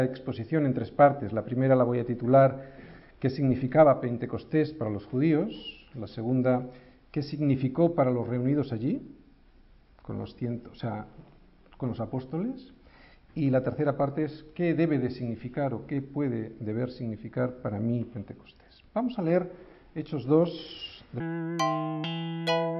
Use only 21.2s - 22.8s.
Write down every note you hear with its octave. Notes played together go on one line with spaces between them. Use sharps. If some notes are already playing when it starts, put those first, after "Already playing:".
Already playing: E3
D#3 E5 G5 C6
E3
B4 E5 G#5 B5